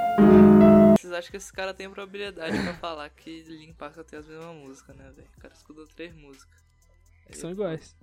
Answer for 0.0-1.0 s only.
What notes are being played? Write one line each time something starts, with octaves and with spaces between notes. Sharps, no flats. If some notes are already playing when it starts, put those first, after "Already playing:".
Already playing: F5
F#2 D#3 G#3
E5